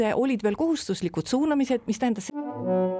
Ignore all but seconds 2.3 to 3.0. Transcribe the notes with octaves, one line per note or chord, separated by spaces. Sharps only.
D4
B3
A#2
F#3